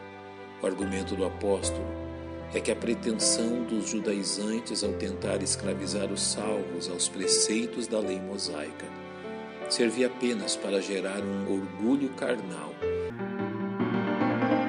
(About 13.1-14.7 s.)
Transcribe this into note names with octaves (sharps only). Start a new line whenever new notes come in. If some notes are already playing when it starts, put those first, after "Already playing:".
Already playing: A#2
G3
A2 G3
G3
A#2 F#3 A3
G3 A#3
A#3 D4
A#2 A3 C4
A#3 D4
A3 C4
C4 D#4